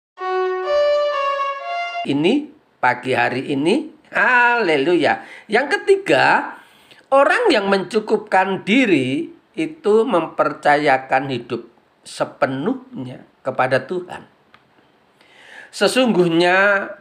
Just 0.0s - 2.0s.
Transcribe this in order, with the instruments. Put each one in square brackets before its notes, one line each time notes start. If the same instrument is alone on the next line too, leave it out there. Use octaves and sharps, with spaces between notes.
[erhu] F#4
D5
C#5
F5